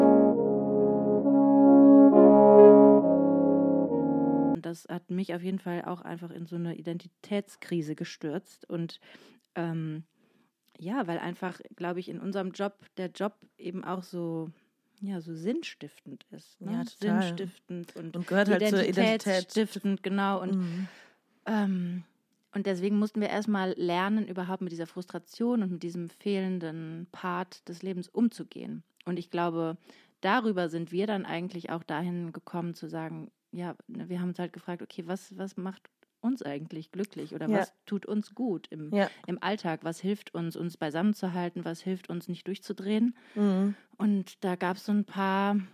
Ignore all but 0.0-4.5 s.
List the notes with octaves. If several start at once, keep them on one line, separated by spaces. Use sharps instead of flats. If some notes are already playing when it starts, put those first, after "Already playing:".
Already playing: A#2 G#3 C#4
F2 C#3 G#3 A#4
G#4
C#3 G#3 C#4
F4
C#3 G#3 C#4 F4
G#4
G#2 F3 C#4 D#4
G#4
F2 D#3 A#3 C#4 A#4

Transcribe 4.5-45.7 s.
Und das hat mich auf jeden Fall auch einfach in so eine Identitätskrise gestürzt und ähm, ja, weil einfach, glaube ich, in unserem Job der Job eben auch so, ja, so sinnstiftend ist. Ne? Ja, total. Sinnstiftend und, Und gehört halt zur Identität. identitätsstiftend, genau. Und, Mhm. ähm, und deswegen mussten wir erstmal lernen, überhaupt mit dieser Frustration und mit diesem fehlenden Part des Lebens umzugehen. Und ich glaube, darüber sind wir dann eigentlich auch dahin gekommen zu sagen, ja, ne, wir haben uns halt gefragt, okay, was, was macht uns eigentlich glücklich oder Ja. was tut uns gut im, Ja. im Alltag? Was hilft uns, uns beisammen zu halten? Was hilft uns, nicht durchzudrehen? Mhm. Und da gab es so ein paar